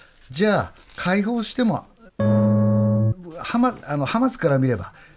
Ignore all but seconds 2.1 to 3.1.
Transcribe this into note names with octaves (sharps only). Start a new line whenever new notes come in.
A2 G#3 C#5
A2